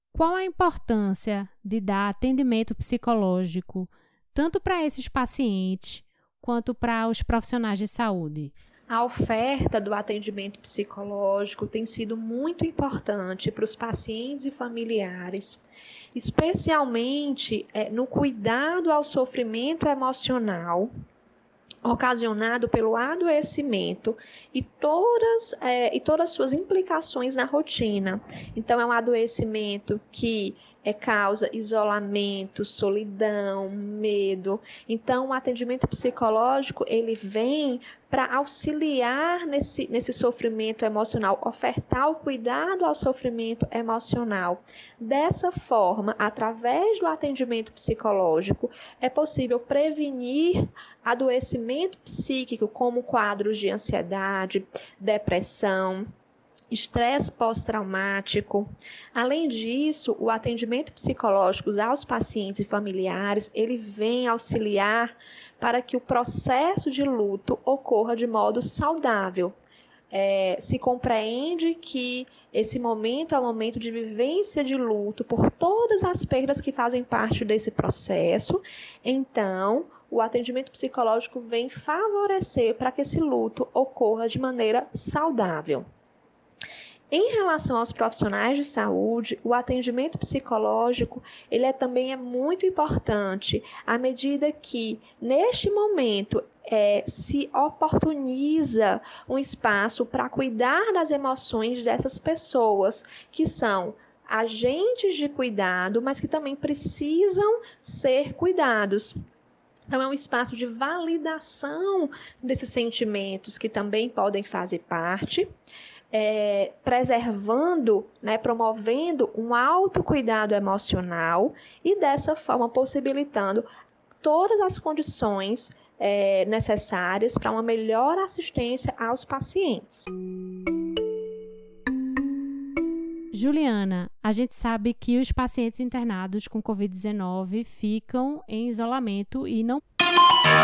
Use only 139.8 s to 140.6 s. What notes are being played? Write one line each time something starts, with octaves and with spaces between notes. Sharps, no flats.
F4
C6
B5
D#2